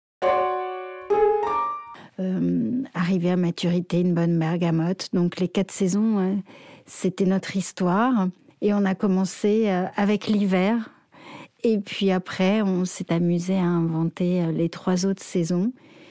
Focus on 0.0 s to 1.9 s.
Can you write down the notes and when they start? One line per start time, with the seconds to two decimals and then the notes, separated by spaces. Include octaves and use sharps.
0.22 F#4 C#5 D5 C6
1.10 G#4 A4
1.43 A#5 D6